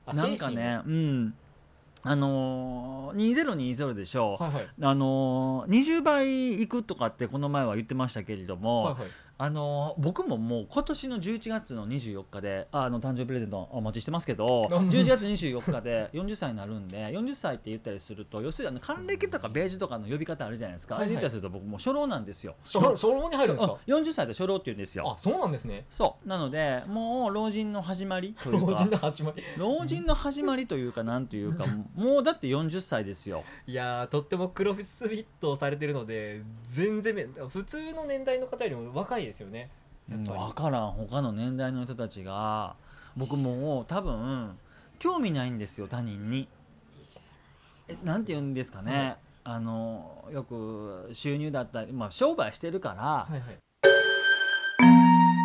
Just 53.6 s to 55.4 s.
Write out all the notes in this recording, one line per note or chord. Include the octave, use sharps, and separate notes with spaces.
G4 A4 C#5 G6
F3 B3 A#5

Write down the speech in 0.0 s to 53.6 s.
あなんかねうん。あのー、2020でしょう、はいはい。あのー、20倍いくとかってこの前は言ってましたけれども、はいはいあのー僕ももう今年の11月の24日でああの誕生日プレゼントお待ちしてますけどうん。11月24日で40歳になるんで40歳って言ったりすると要するにあの還暦とかベージュとかの呼び方あるじゃないですか、はいはい。言ったりすると僕もう初老なんですよ。初老初老に入るんですか？そううん40歳で初老って言うんですよ。あそうなんですね。そう。なのでもう老人の始まりというか老人の始まり。老人の始まりというかなんというか もうだって40歳ですよ。いやーとってもクロスフィットをされてるので全然め普通の年代の方よりも若いですよね。やっぱり。分からん他の年代の人たちが。僕もう多分興味ないんですよ他人に。えなんて言うんですかね、はい。あのよく収入だったり、まあ、商売してるから、はいはい。